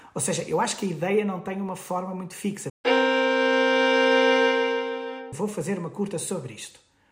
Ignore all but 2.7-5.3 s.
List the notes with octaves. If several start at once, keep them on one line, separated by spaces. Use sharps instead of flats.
C4 A#4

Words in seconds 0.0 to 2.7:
Ou seja, eu acho que a ideia não tem uma forma muito fixa.